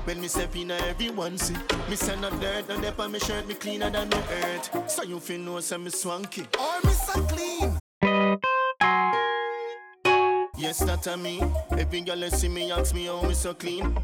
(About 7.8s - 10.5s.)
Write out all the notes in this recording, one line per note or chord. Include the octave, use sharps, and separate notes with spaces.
G3 B4 D#5
C5
F#3 G#5 C6
A#4
F#4 C#5 G#5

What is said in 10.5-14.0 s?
Yes, that a me. Every girl see me ask me how me so clean.